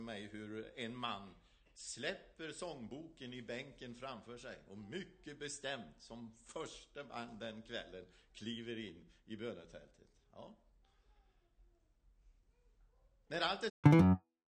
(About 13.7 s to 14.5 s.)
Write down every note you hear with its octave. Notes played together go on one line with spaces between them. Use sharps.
D3
E3
F#2